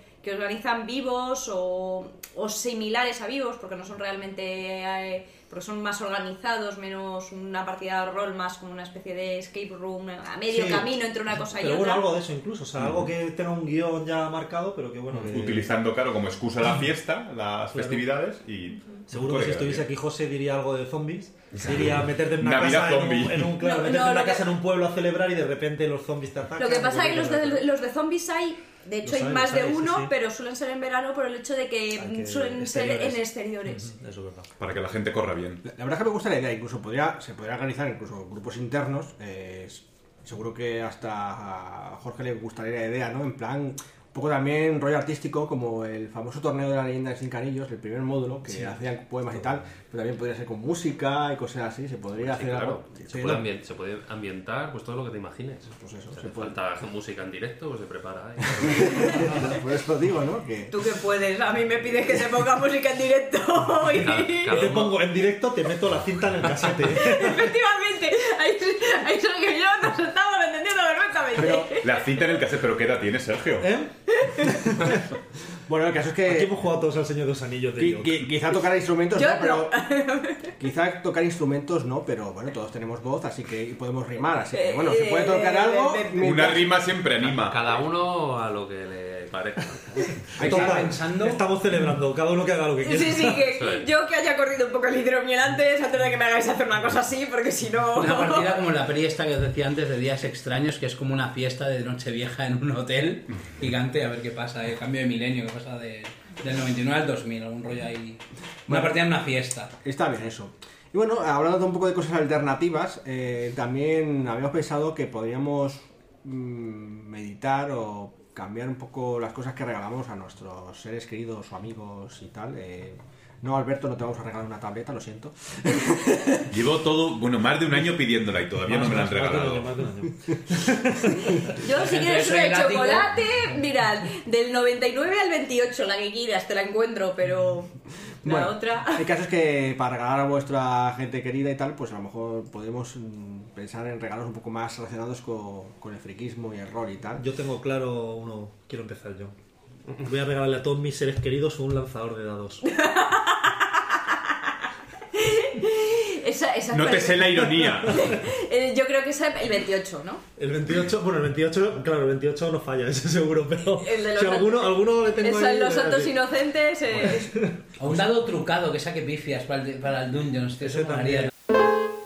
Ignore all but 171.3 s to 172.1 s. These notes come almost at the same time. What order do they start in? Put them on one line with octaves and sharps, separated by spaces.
A3 C5 G#4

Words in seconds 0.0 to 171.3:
que organizan vivos o, o similares a vivos, porque no son realmente, eh, porque son más organizados, menos una partida de rol, más como una especie de escape room a medio Sí. camino entre una cosa y Pero otra. bueno, algo de eso incluso, o sea, algo que tenga un guion ya marcado, pero que bueno, que... Utilizando, claro, como excusa la fiesta, las festividades y... Seguro que si estuviese aquí José diría algo de zombies. Diría meterte en una Navidad casa, en un, en un- claro, No, meterte no, en una que- casa en un pueblo a celebrar y de repente los zombies te atacan. Lo que pasa es que y los de, los de zombies hay, de hecho hay más de sí, uno, sí. pero suelen ser en verano por el hecho de que, suelen ser exteriores. en exteriores. Eso es verdad. Para que la gente corra bien. La la verdad es que me gusta la idea, incluso podría, se podría organizar incluso grupos internos. eh, seguro que hasta a Jorge le gustaría la idea, ¿no? En plan, un poco también rollo artístico, como el famoso torneo de la leyenda de Cinco Anillos, el primer módulo, que hacían poemas y tal, pero también podría ser con música y cosas así, se podría Sí, hacer claro. algo. Se, Sí, puede se puede ambientar pues todo lo que te imagines. Pues eso, se puede. falta hacer música en directo, pues se prepara. Por eso digo, ¿no? Que Tú que puedes, a mí me pides que te ponga música en directo. y- Cada- cada Te uno- pongo en directo, te meto la cinta en el casete. Efectivamente, ahí, ahí Sergio y yo nos estamos entendiendo perfectamente. La cinta en el cassette, pero ¿qué edad tiene Sergio? ¿Eh? Bueno, el caso es Aquí que hemos jugado todos al Señor de los Anillos de qui- Dios. qui- quizá tocar instrumentos Yo no, pero quizá tocar instrumentos no, pero bueno, todos tenemos voz, así que podemos rimar, así que bueno, se puede tocar Eh, algo. eh, eh, Una rima siempre anima. Cada uno a lo que le parezca. Estaba Total, pensando- Estamos celebrando, cada uno que haga lo que quiera. Sí, sí, que yo que haya corrido un poco el hidromiel antes, antes de que me hagáis hacer una cosa así, porque si no... Una partida como la peli esta que os decía antes de Días Extraños, que es como una fiesta de Nochevieja en un hotel gigante, a ver qué pasa, el cambio de milenio, qué pasa de- del 99 al 2000, algún rollo ahí. Una partida en una fiesta. Está bien eso. Y bueno, hablando un poco de cosas alternativas, eh, también habíamos pensado que podríamos mm, meditar o cambiar un poco las cosas que regalamos a nuestros seres queridos o amigos y tal. Eh, no, Alberto, no te vamos a regalar una tableta, lo siento. Llevo todo, bueno, más de un año pidiéndola y todavía no me la han Más de un año, regalado. más de un año. Yo si quieres una de chocolate, mirad, del 99 al 28, la que quieras, te la encuentro, pero la Bueno, otra... El caso es que para regalar a vuestra gente querida y tal, pues a lo mejor podemos mm, pensar en regalos un poco más relacionados con, con el friquismo y el rol y tal. Yo tengo claro uno, quiero empezar yo. Voy a regalarle a todos mis seres queridos un lanzador de dados. Esa, esa No te sé la ironía. Eh, Yo creo que es el 28, ¿no? El 28, bueno, el 28, claro, el 28 no falla, eso seguro, pero El de los si alguno, alguno le tengo Eso ahí, en los le- santos inocentes es... O un dado trucado que saque pifias para el, para el Dungeons, tío, eso también